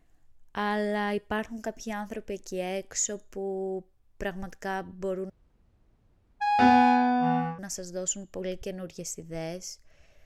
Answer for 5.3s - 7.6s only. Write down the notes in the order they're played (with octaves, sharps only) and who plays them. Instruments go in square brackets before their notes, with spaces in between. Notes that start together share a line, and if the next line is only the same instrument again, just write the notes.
[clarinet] G#5
[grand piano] B3
[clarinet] E3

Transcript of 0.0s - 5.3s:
Αλλά υπάρχουν κάποιοι άνθρωποι εκεί έξω που πραγματικά μπορούν